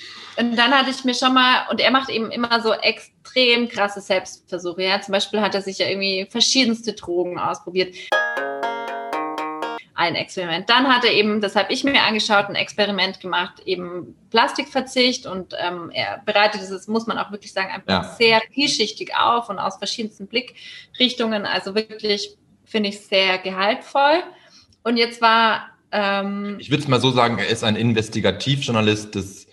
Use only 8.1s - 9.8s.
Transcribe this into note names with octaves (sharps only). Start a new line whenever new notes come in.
A#3 D#5 G#5
C#3
A#3
C#3
D#3
D#3
A#3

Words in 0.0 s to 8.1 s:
Und dann hatte ich mir schon mal, und er macht eben immer so extrem krasse Selbstversuche. Ja, zum Beispiel hat er sich ja irgendwie verschiedenste Drogen ausprobiert,